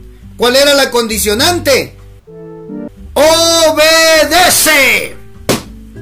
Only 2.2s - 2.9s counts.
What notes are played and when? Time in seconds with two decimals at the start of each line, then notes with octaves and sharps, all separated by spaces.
2.27 E3 A4
2.68 G3 A#3 D4 A#4